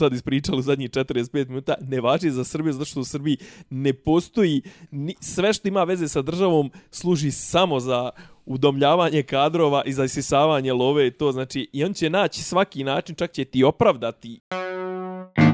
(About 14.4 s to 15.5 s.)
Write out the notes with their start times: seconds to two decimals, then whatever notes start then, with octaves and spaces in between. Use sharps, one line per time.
14.51 F#3
15.38 G#1 D#2 G#2 D4